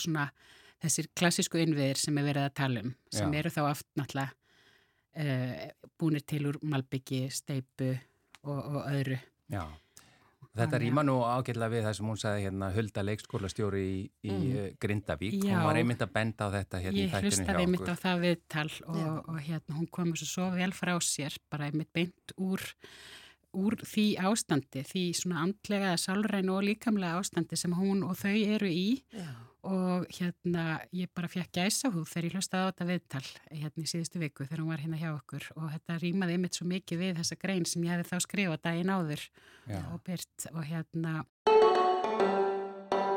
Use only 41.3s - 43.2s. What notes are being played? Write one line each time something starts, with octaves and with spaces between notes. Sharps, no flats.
A4
F#4
F#4
A3
G3
G3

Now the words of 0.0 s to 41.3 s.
svona þessir klassísku innviðir sem er verið að tala um sem Já. eru þá oft náttúrulega uh, búnir til úr malbyggi, steipu og, og öðru. Já. Þetta rýma nú ágætlega við það sem hún sagði hérna Hulda leikskólastjóri í, í mm. Grindavík. Já. Hún var einmitt að benda á þetta hérna í Ég þættinu hlustaði hjá einmitt okkur. á það viðtal og, og hérna hún kom svo, svo vel frá sér, bara einmitt beint úr, úr því ástandi, því svona andlega, sálræn og líkamlega ástandi sem hún og þau eru í Já. Og hérna ég bara fekk gæsa húð þegar ég hlustaði á þetta viðtal hérna í síðustu viku þegar hún var hérna hjá okkur og þetta rýmaði einmitt svo mikið við þessa grein sem ég hefði þá skrifað daginn áður Já. og byrt og hérna